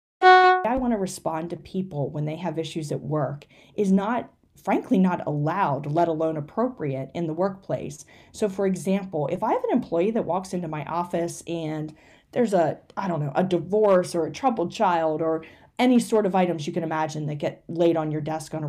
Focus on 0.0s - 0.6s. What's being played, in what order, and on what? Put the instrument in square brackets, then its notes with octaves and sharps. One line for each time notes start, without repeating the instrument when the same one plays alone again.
[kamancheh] F#4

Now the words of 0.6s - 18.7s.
I want to respond to people when they have issues at work is not frankly not allowed, let alone appropriate in the workplace. So, for example, if I have an employee that walks into my office and there's a, I don't know, a divorce or a troubled child or any sort of items you can imagine that get laid on your desk on a